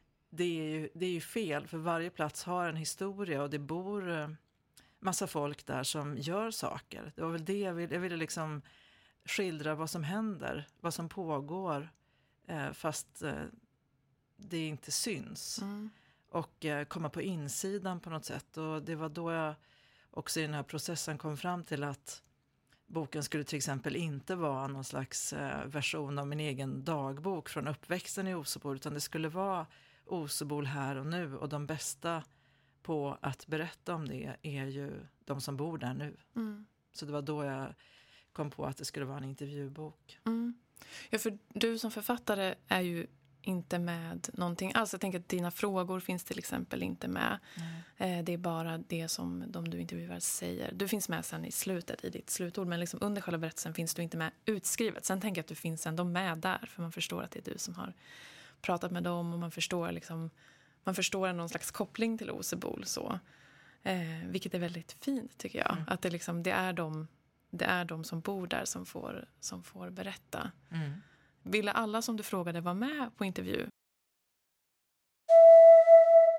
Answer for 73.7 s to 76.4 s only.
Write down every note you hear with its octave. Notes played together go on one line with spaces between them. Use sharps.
E5